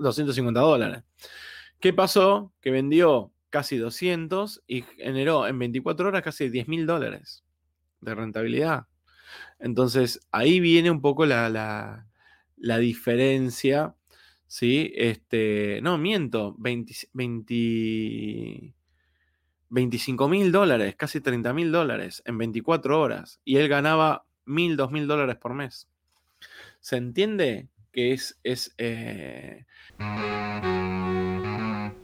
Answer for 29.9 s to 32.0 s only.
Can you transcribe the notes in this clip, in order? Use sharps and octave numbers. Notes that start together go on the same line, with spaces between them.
G#2
A2
G#2 G#4
F#2 F#4
F#4
G#2
A2
G#2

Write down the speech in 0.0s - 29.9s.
250 dólares. ¿Qué pasó? Que vendió casi 200 y generó en 24 horas casi 10 mil dólares de rentabilidad. Entonces, ahí viene un poco la, diferencia, ¿sí? Este, no, miento, 20, 25 mil dólares, casi 30 mil dólares en 24 horas. Y él ganaba mil, dos mil dólares por mes. ¿Se entiende que es, es eh,